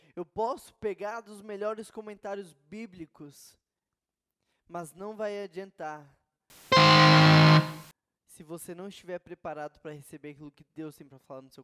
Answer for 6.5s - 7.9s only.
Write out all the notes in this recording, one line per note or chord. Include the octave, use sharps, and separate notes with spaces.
D#3 C5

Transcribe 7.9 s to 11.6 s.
se você não estiver preparado para receber aquilo que Deus tem para falar no seu